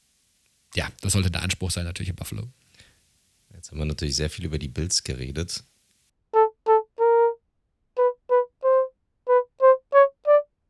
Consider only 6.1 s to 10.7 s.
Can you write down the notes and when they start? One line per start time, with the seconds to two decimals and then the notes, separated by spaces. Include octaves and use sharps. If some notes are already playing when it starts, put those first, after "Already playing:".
6.34 A4
6.68 A4
7.00 A#4
7.98 B4
8.31 B4
8.64 C5
9.28 B4
9.62 C5
9.94 C#5
10.27 D5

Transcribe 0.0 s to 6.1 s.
ja, das sollte der Anspruch sein, natürlich in Buffalo. Jetzt haben wir natürlich sehr viel über die Bills geredet.